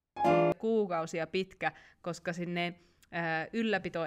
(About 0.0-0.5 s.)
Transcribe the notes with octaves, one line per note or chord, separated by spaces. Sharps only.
G#5
E3 G#3 D4 F4 D5 F5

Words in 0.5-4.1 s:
kuukausia pitkä, koska sinne ylläpito